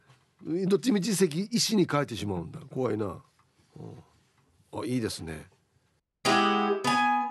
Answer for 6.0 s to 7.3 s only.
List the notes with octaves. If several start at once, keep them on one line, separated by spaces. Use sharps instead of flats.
G#3 B3 E4 G4
B3 G#5